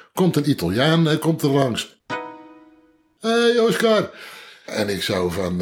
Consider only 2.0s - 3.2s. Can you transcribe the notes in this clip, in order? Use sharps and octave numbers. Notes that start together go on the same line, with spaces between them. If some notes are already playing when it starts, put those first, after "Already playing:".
D#4 E4 B4 D#5 F#5